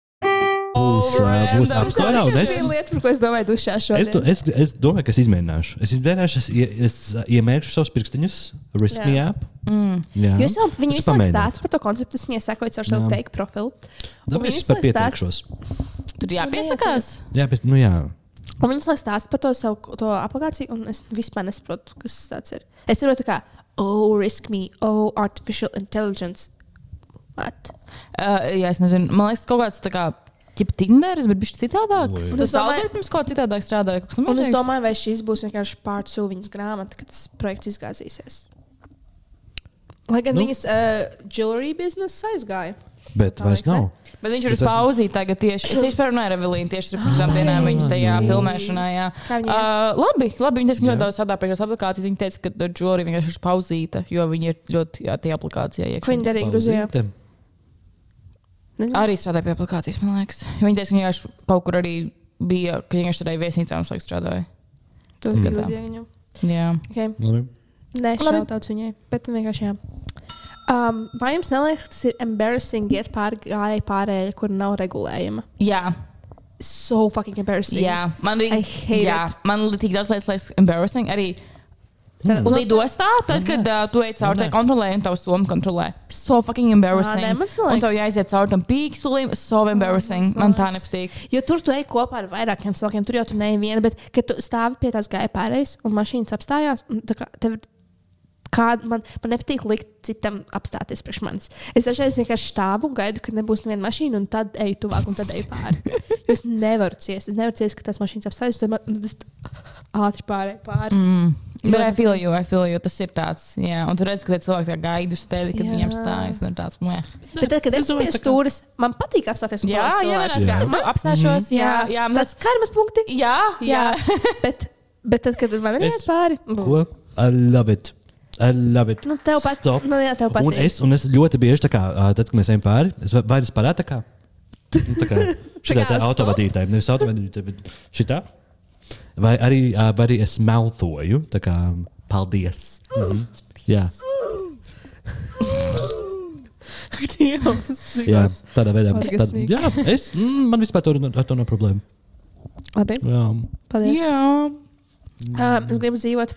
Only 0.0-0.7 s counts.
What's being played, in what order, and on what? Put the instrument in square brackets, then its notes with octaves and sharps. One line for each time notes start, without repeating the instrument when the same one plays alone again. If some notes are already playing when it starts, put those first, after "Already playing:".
[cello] G4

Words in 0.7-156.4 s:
būs, uh, būs apstākļā. Tā Es, lieta, par ko es domāju dušā es, šodien. to- es, es domāju, ka es izmēģināšu. Es izmēģināšu, es, es uh, iemēģināšu savus pirkstiņus, risk me app. Mm. Jā, Jūs jau, viņi Es visu laiku stāsta par to konceptu, es viņai sekoju caur savu fake profilu. Viņi es par pieteikšos. Tur jāpiesakās. Jā, bet, nu jā. Un viņi slēdz stāstu par to savu to aplikāciju, un es vispār nesaprotu, kas tas ir. Es saprotu, kā, oh, risk me, oh, artificial intelligence. What? Uh, jā, es nezinu. Man liekas, kaut kāds tā kā. Ķip Tinderis, bet viņš citādāk. Oi. Un es Tas domāju- algoritms kaut kā citādāk strādāja. Kaut kas Un es tamlīdzīgs. domāju, vai šis būs vienkārši pārts viņas grāmata, kad tas projekts izgāzīsies. Lai gan Nu. nu. viņas uh, jewelry biznesa aizgāja. Bet Tā vairs ne? nav. Bet viņš ir uz Bet tas- pauzīti tagad tieši. Es tieši parunāju ar Evelīnu tieši ar pirmām dienām viņa tajā filmēšanā. Jā. Kā viņa Uh, labi, labi. Viņa teica, ka ļoti daudz strādā pie šīs aplikācijas. Viņa teica, ka Džori vienkārši ir pauzīta, jo viņa ir ļoti jā, tajā aplikācijā. Ko iekšā. viņi darīja Grūzijā? Pauzīte. Arī strādāja pie aplikācijas, man liekas. Viņa teica, ka viņa vienkārši kaut kur arī bija, ka viņa vienkārši strādāja viesnīcā un slēgt strādāja. Tur bija Grūzijā viņam. Jā. Okay. Labi. Nē, šautauts viņai, bet vienkārši jā. Um, vai jums neliekas, ka tas ir embarrassing iet pāri gājai pārējai, kur nav regulējuma? Jā. So fucking embarrassing. Jā, man hate jā, it. man tik daudz lietas, liekas, embarrassing. Arī Tad- lidostā, tad, kad uh, tu ej cauri tai kontrolē, un tavs somu kontrolē. So fucking embarrassing. Nē, man un tev liekas- jāiziet cauri tam pīkstulim. So embarrassing. man Man tā liekas. nepatīk. Jo tur tu ej kopā ar vairākiem cilvēkiem. Tur jau tu neej viena, bet kad tu stāvi pie tās gāja pārējais un mašīnas apstājās, un tā kā tev Kāda man, man nepatīk likt citam apstāties priekš manis. Es dažreiz vienkārši stāvu un gaidu, ka nebūs neviena mašīna, un tad eju tuvāk, un tad eju pāri. Jo es nevaru ciest. Es nevaru ciest, ka tās mašīnas apstājas, man tas ātri pārēj pāri. Mm. Bet Ļoti I feel you, I feel you. Tas ir tāds, jā. Un tu redz, ka tie cilvēki tā gaida uz tevi, kad Jā. viņiem stājas. Un ir tāds, meh. Bet tad, kad es Es esmu pie stūres, man patīk apstāties uz Jā, jā, cilvēks. jā, jā. apstāšos. Jā, jā, man tāds karmas punkti. jā, jā. bet, bet tad, kad man ir Es- jāiet pāri, Ko? I love it. I love it. Nu, tev pat- Stop. nu, jā, tev Un patīk. es, un es ļoti bieži, tā kā, tad, kad mēs ejam pāri, es vai, vai es parādu tā kā, nu, tā kā šitā tā stop? autovadītāji, nevis autovadītāji, bet šitā. Vai arī, vai arī es meltoju, tā kā, paldies. Mhm. Jā, jā, tādā veidā. Tad, jā, es, mm, man vispār to, ar to nav problēma. Labi, Jā. paldies. Jā. Uh, es gribu dzīvot